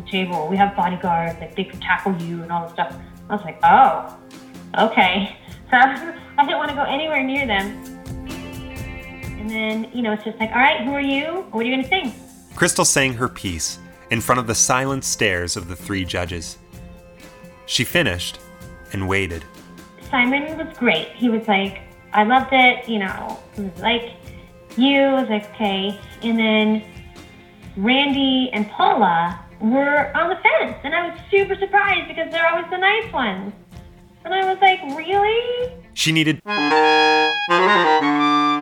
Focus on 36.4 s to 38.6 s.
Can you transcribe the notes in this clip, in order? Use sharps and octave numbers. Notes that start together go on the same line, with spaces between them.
G#3 G#5
D3
D#3 A5
G#5
F3 G#5
F#3 B5
G#3 A#5
F3
D#3 B5
D3 C#6
C#6
D6